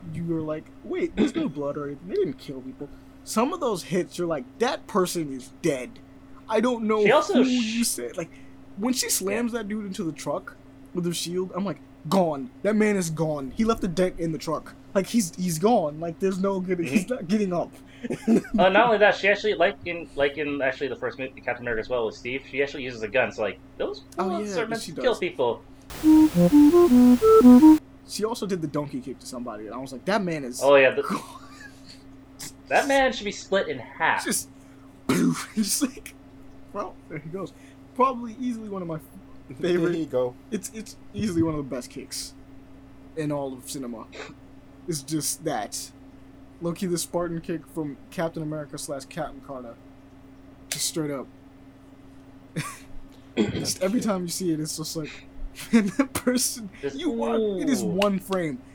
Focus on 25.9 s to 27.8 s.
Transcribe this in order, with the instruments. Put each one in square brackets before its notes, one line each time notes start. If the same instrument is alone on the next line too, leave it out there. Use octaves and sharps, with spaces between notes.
[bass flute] D#4
F3
D4
F4
B3
A4
B3
D#4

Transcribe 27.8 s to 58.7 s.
she also did the donkey kick to somebody, and I was like, that man is. Oh yeah, the. That man should be split in half. Just, just like, well, there he goes. Probably easily one of my favorite. There favorite. you go. It's it's easily one of the best kicks in all of cinema. It's just that. Loki the Spartan kick from Captain America slash Captain Carter. Just straight up. just every time you see it, it's just like, man, that person. Just- You want it is one frame.